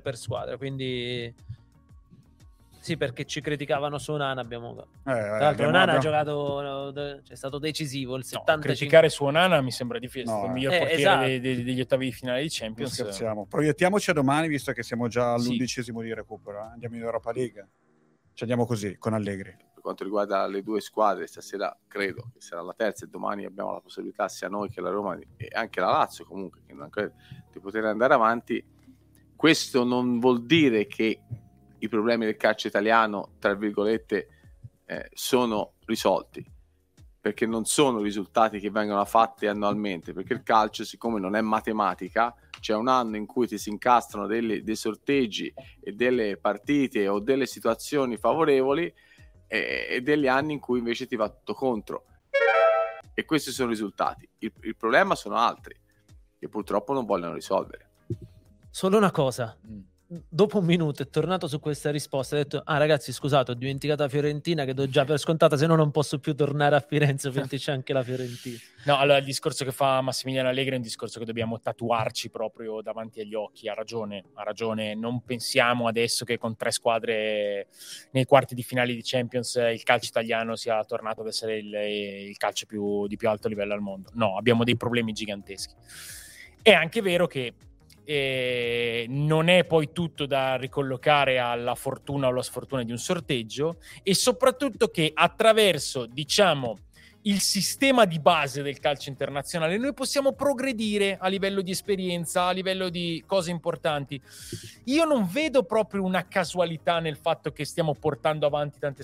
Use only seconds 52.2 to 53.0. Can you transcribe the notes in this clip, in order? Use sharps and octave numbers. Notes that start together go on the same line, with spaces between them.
C#5
A#4
G5
E5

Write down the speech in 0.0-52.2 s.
per squadra. Quindi, sì, perché ci criticavano su Onana. Abbiamo, Eh, tra eh, l'altro, abbiamo- Onana ha abbiamo- giocato, no, de- cioè, è stato decisivo. Il No, 75 criticare su Onana mi sembra difficile. è stato No, il miglior eh, portiere esatto. dei- dei- degli ottavi di finale di Non Champions. scherziamo. Proiettiamoci a domani, visto che siamo già Sì. all'undicesimo di recupero. eh. Andiamo in Europa League. Ci andiamo così, con Allegri. per quanto riguarda le due squadre, stasera credo che sarà la terza e domani abbiamo la possibilità sia noi che la Roma e anche la Lazio comunque credo, di poter andare avanti. Questo non vuol dire che i problemi del calcio italiano, tra virgolette, eh, sono risolti, perché non sono risultati che vengono fatti annualmente, perché il calcio, siccome non è matematica, c'è un anno in cui ti si incastrano delle- dei sorteggi e delle partite o delle situazioni favorevoli e, e degli anni in cui invece ti va tutto contro